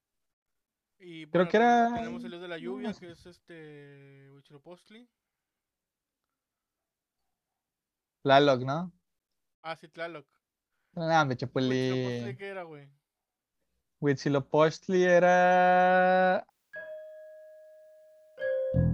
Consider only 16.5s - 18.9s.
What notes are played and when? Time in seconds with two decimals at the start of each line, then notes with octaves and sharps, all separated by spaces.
16.73 D#5 G#6
18.38 C5 D5 G#6
18.74 E1